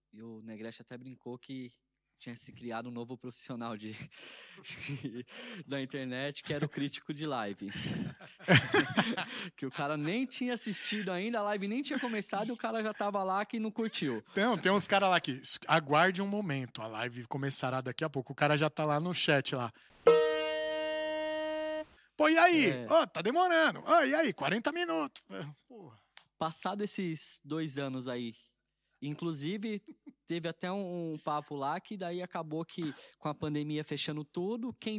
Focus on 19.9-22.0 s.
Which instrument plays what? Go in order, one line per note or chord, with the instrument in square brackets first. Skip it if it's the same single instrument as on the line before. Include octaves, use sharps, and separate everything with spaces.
[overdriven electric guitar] D#4 [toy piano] A#4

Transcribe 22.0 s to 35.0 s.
Pô, e aí? É. Ó, tá demorando. Ó, e aí? 40 minutos. É, Porra. Passado esses dois anos aí, inclusive teve até um, papo lá que daí acabou que com a pandemia fechando tudo, quem